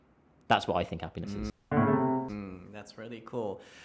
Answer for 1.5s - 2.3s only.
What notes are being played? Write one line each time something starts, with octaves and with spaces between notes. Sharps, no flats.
D3
A2
C#3
A3
C3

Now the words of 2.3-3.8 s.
Mm, that's really cool.